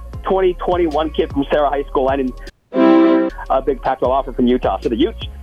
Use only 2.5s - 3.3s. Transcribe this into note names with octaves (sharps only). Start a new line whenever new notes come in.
G3 C4 E4